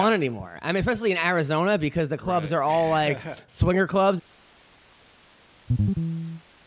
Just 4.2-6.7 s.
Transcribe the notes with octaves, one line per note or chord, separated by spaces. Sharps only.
B2
G#2
G3
E3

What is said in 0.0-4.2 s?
fun anymore. I mean, especially in Arizona because the clubs Right. are all like swinger clubs.